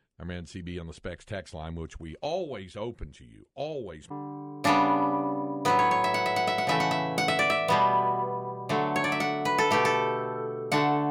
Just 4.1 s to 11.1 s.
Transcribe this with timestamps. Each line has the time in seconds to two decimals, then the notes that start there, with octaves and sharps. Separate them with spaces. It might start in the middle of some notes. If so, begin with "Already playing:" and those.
Already playing: D3 G3
4.64 C#3 G3 B3 D4
5.65 A2 F#3 B3 B4
5.79 C#5
5.91 C#5
6.04 E5
6.14 F#5
6.26 E5
6.36 F#5
6.47 E5
6.58 F#5
6.67 C#3 E3 A3 E5
6.80 F#5
6.91 E5
7.18 F#5
7.28 E5
7.39 D5
7.50 E5
7.68 B2 G3 B3
8.69 D3 F#3 A3
8.96 C#5
9.04 D5
9.12 E5
9.20 F#5
9.45 B4
9.58 A4
9.71 B2 A3 G4
9.85 A4
10.72 D3 A3 F#5